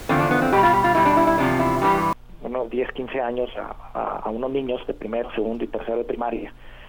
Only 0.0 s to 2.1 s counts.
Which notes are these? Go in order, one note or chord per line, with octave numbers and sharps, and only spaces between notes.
E2 D3 F3 C4
D4
B3
C4
B2 G3 G4
F4
G4
F4
B2 G3 E4
D4
E4
E4
E2 C3 F3 D4
E4
G2 E3 G3 G4